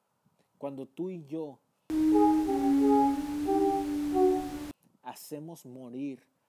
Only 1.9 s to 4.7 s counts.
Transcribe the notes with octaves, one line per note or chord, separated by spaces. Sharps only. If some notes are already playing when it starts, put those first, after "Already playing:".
Already playing: D#4
G#4
C#4 G4
G#4
D4
D#4 G4
D4
F#4
D4